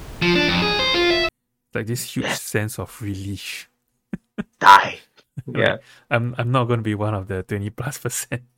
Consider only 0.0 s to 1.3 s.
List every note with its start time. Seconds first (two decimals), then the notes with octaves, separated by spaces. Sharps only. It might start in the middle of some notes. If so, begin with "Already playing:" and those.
0.22 F3
0.36 D4
0.48 F2
0.62 G#4
0.79 C5
0.94 F4
1.10 E5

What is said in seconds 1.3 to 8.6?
like this huge sense of relief. die. Yeah, I'm I'm not going to be one of the twenty plus percent